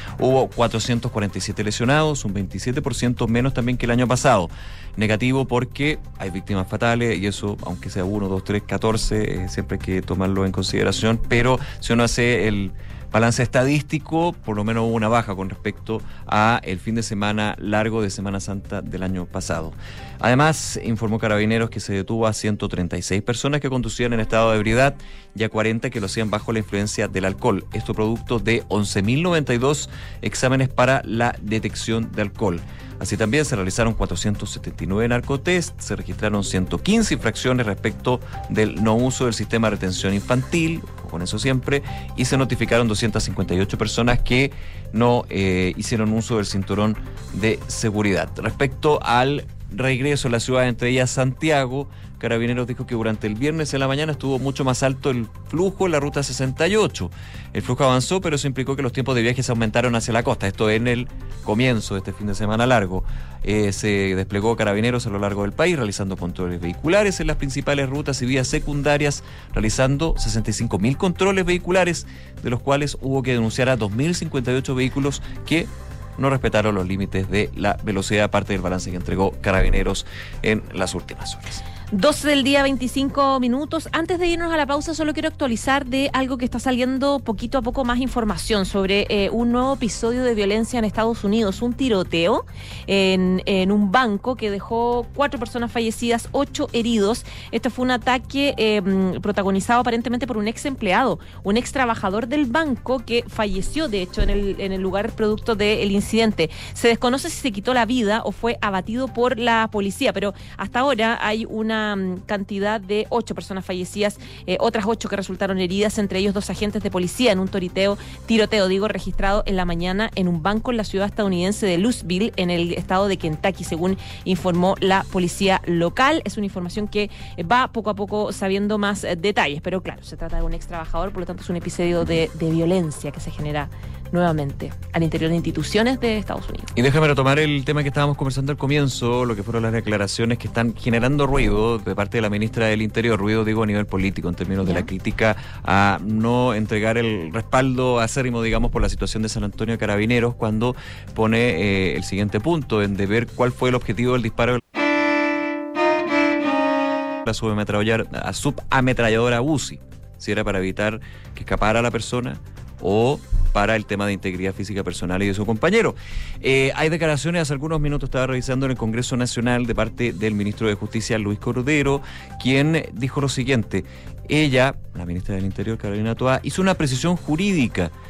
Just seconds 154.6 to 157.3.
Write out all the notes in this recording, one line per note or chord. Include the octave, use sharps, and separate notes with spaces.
D4 E4
D#4 F4
D4 E4
C#4 D#4